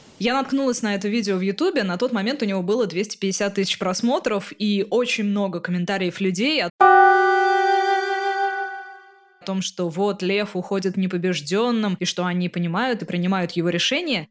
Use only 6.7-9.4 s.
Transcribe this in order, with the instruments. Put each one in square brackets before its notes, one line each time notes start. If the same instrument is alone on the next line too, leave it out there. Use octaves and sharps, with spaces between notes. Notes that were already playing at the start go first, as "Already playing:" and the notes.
[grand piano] F#4 [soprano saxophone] G4 [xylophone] G5 D6